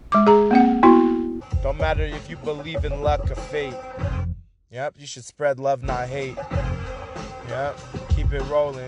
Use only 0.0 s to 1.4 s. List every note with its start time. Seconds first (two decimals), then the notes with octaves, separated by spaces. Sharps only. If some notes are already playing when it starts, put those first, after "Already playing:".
0.12 G#3 D6
0.27 G#4 A#5
0.51 A#3 C4 F#5
0.83 B3 E4 F#4